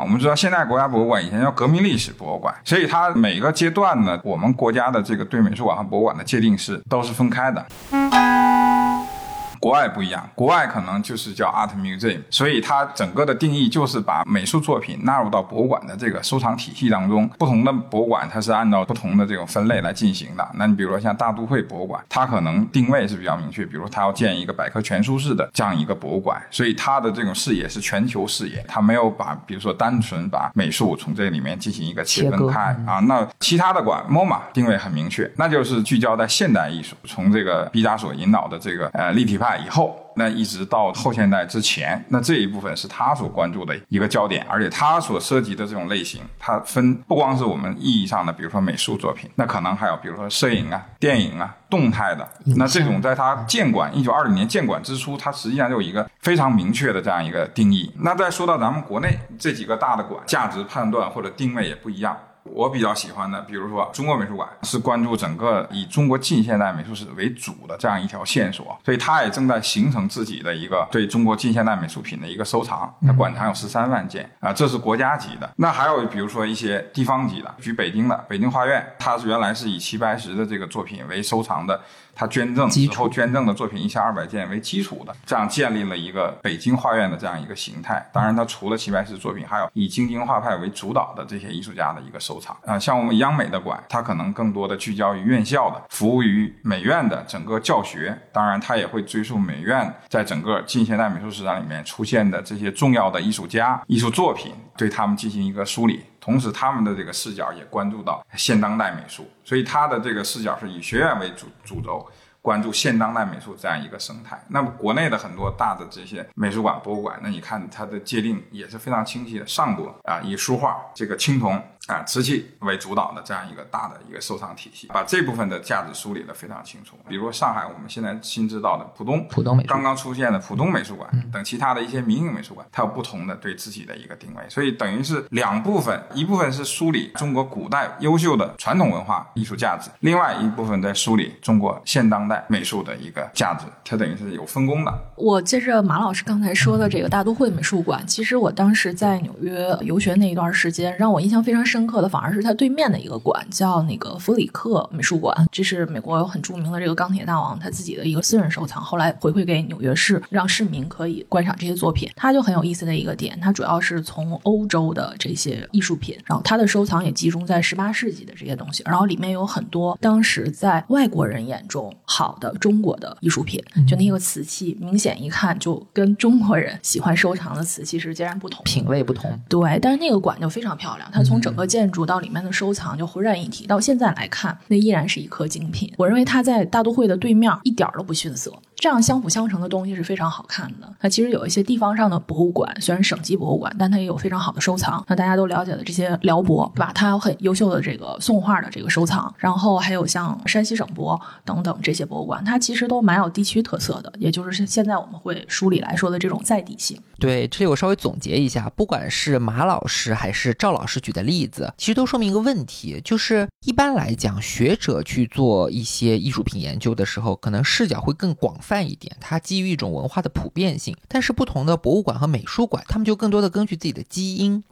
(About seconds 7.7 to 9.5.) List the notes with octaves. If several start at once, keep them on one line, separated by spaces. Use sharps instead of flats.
C#4
B3 G#4 G5 G#5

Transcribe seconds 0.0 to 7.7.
我们知道，现在国家博物馆以前叫革命历史博物馆，所以它每个阶段呢，我们国家的这个对美术馆和博物馆的界定是都是分开的。